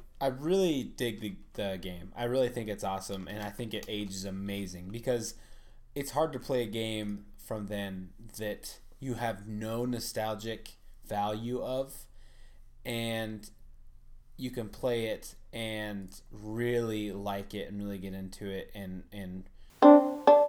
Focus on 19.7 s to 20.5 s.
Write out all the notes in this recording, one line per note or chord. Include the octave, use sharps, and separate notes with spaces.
C4 D4
D4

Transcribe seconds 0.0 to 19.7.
I really dig the, the game. I really think it's awesome, and I think it ages amazing because it's hard to play a game from then that you have no nostalgic value of, and you can play it and really like it and really get into it and and